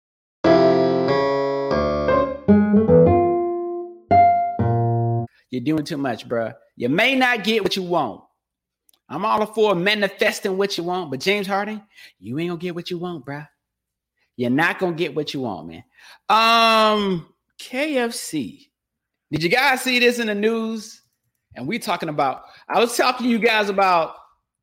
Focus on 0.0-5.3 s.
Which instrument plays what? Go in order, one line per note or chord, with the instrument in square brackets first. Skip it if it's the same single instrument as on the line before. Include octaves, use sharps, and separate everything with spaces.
[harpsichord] F2 C3 [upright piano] E4
[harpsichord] C#3
D2
[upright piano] C#4 C5
[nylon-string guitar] G#3
A3
E2
F4
F5
A#2